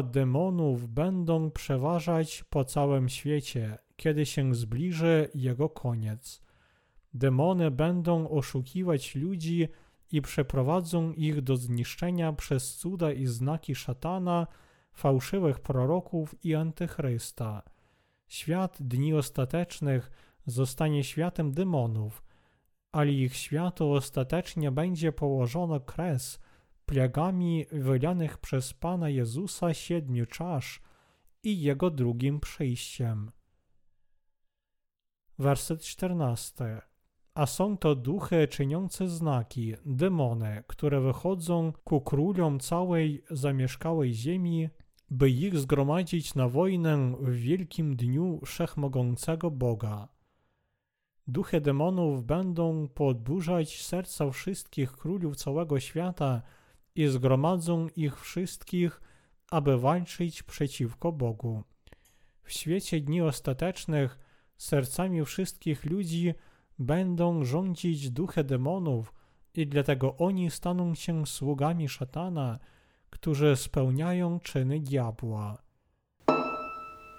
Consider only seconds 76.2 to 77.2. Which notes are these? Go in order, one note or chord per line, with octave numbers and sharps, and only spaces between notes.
E6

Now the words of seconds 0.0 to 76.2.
demonów będą przeważać po całym świecie, kiedy się zbliży jego koniec. Demony będą oszukiwać ludzi i przeprowadzą ich do zniszczenia przez cuda i znaki szatana, fałszywych proroków i antychrysta– Świat dni ostatecznych zostanie światem demonów, ale ich światu ostatecznie będzie położono kres plagami wylanych przez Pana Jezusa siedmiu czasz i Jego drugim przyjściem. Werset 14. A są to duchy czyniące znaki, demony, które wychodzą ku królom całej zamieszkałej ziemi by ich zgromadzić na wojnę w wielkim dniu wszechmogącego Boga. Duchy demonów będą podburzać serca wszystkich królów całego świata i zgromadzą ich wszystkich, aby walczyć przeciwko Bogu. W świecie dni ostatecznych sercami wszystkich ludzi będą rządzić duchy demonów i dlatego oni staną się sługami szatana, którzy spełniają czyny diabła.